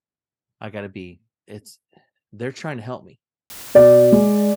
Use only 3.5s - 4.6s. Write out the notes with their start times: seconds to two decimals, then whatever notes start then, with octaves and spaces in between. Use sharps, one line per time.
3.75 B2 D5
4.12 G#3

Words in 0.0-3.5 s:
I got to be it's they're trying to help me.